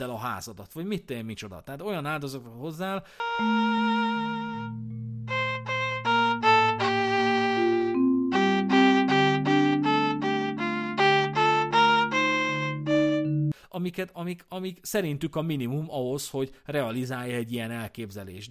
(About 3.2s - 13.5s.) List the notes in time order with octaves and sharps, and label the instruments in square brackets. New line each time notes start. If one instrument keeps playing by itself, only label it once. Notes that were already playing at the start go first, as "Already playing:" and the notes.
Already playing: [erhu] A#4
[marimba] A3
A3
D#3
A#2
A#2
[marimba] A#2 [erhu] C5
[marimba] A#2 [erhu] C5
[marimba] A#3 [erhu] A#4
[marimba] A2 [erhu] A4
[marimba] A#3 [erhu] G4
[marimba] A#3
F4
C4
[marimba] G3 [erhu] G4
[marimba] C4 [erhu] G4
[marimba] D3 [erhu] G4
[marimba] D4 [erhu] G4
[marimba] A3 [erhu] A4
[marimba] A3 [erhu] G4
[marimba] A3 [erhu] F4
[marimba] D3 [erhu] G4
[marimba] F4 [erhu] A4
[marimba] A3 [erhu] A#4
[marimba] D#4 [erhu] C5
[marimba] D3
[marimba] D#4 [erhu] D5
[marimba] D3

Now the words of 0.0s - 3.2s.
el a házadat, vagy mit tenni, micsoda. Tehát olyan áldozatokat hozzá,